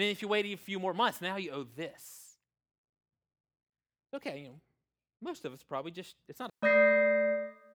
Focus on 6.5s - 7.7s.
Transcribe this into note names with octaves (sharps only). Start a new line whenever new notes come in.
A3 D5 D#6 G6 A#6 C7